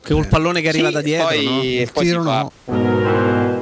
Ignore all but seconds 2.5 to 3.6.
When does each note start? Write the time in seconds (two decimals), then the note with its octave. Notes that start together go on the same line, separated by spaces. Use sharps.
2.69 G#2 B2 F#3 B3 A#4
3.05 E3 G3 C5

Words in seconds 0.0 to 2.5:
Che un pallone che arriva Sì, da dietro, poi, no? e Il poi si tiro fa no.